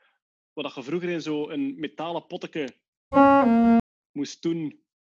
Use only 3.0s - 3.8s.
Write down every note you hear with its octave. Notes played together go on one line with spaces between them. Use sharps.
C#4
A#3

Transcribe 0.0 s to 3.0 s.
wat je vroeger in zo'n metalen potje